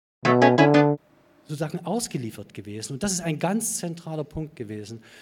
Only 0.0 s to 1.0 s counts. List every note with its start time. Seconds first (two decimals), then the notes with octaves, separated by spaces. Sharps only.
0.25 B2 F#3 A3
0.42 A3 C#4
0.58 D3 C#4 E4
0.74 B3 D4